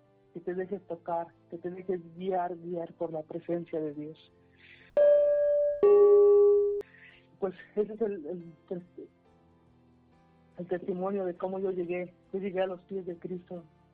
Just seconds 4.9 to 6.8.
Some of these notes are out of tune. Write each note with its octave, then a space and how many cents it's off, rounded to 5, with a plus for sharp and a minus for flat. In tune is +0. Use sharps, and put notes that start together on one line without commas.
D5 -10
G#4 -30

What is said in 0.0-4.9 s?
que te dejes tocar, que te dejes guiar, guiar por la presencia de Dios.